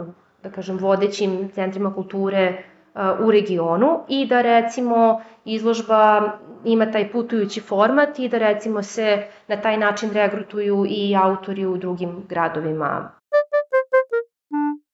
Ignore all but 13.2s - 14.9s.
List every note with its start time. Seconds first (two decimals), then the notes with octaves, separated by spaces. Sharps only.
13.33 D5
13.53 D5
13.73 C5
13.93 C5
14.12 A#4
14.52 D4